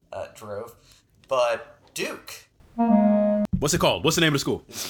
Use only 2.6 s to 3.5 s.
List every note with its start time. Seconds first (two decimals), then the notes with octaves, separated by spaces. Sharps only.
2.78 A#3
2.89 G#3